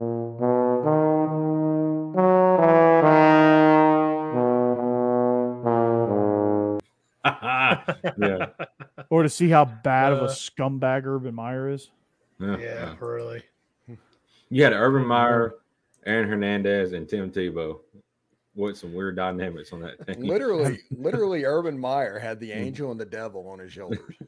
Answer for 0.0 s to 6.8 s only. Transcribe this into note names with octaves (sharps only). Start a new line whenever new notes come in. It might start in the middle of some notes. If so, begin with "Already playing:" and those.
Already playing: A#2
B2
D#3
D#3
F#3
E3
D#3
B2
B2
A#2
G#2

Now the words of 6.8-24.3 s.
yeah. or to see how bad of a Uh, scumbag Urban Meyer is. Yeah. Yeah, really. You had Urban Meyer, Aaron Hernandez, and Tim Tebow. What some weird dynamics on that team. Literally, literally, Urban Meyer had the angel and the devil on his shoulders.